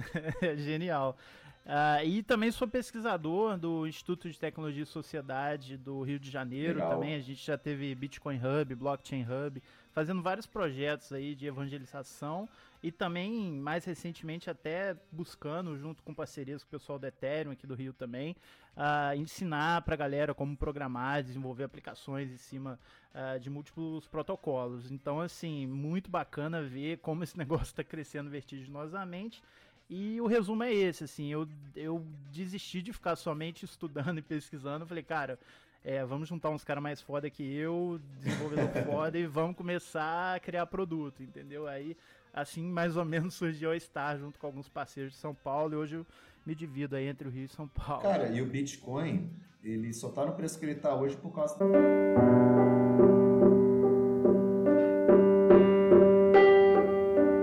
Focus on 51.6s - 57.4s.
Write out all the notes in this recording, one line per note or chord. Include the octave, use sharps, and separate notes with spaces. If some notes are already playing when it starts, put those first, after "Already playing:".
Already playing: G3
D4
B2
G4
G3
G3
G4
G3
D4
G3
G3
G3
G4
G4
D4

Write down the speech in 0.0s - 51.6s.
Genial. Uh, e também sou pesquisador do Instituto de Tecnologia e Sociedade do Rio de Janeiro. Legal. Também a gente já teve Bitcoin Hub, Blockchain Hub, fazendo vários projetos aí de evangelização e também mais recentemente até buscando junto com parcerias com o pessoal do Ethereum aqui do Rio também uh, ensinar para a galera como programar, desenvolver aplicações em cima uh, de múltiplos protocolos. Então assim muito bacana ver como esse negócio está crescendo vertiginosamente e o resumo é esse, assim, eu, eu desisti de ficar somente estudando e pesquisando, falei, cara, é, vamos juntar uns caras mais foda que eu, desenvolvedor foda, e vamos começar a criar produto, entendeu? Aí, assim, mais ou menos surgiu a Star junto com alguns parceiros de São Paulo, e hoje eu me divido aí entre o Rio e São Paulo. Cara, e o Bitcoin, ele só tá no preço que ele tá hoje por causa